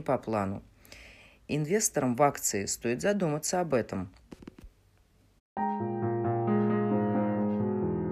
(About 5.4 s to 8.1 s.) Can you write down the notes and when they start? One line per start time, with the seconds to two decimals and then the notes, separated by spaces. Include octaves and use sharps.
5.57 G#3 G5 A#5
5.80 A#2
6.02 A#2
6.24 A#2
6.47 G#3
6.70 G#3
6.91 G#2
7.15 G#2
7.37 G#3
7.60 B2
7.82 E2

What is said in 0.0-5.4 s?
по плану. Инвесторам в акции стоит задуматься об этом.